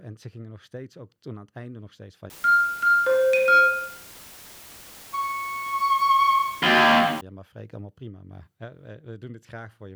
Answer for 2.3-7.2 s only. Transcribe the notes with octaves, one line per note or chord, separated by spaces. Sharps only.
F6
F6
C5
D#7
F6
C#6
D#2 F#4
G4